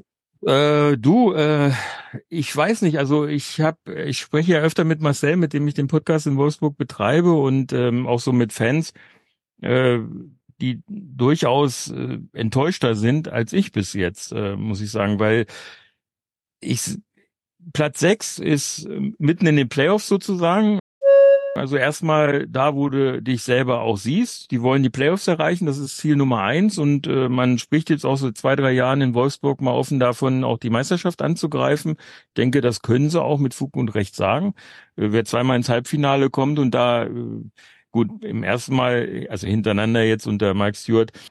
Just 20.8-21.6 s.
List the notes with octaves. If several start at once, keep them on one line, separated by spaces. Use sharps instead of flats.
C#5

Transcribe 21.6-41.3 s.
Also erstmal da, wo du dich selber auch siehst. Die wollen die Playoffs erreichen. Das ist Ziel Nummer eins. Und äh, man spricht jetzt auch so zwei, drei Jahren in Wolfsburg mal offen davon, auch die Meisterschaft anzugreifen. Ich denke, das können sie auch mit Fug und Recht sagen. Äh, wer zweimal ins Halbfinale kommt und da, äh, gut, im ersten Mal, also hintereinander jetzt unter Mike Stewart,